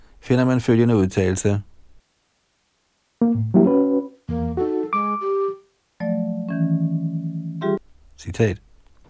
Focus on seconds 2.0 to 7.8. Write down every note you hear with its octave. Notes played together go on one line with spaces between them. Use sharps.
A#3
A2
F#3 G3 A#3 E4 G4
C#4 F#4 B4
E2 A#3
D#4 F#4 A4
G#3 D6
G4
F3 F#3 A3 D5
D#3 E3 C#4
G3 F4 G4 G#4 E5 C6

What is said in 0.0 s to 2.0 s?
finder man følgende udtalelse,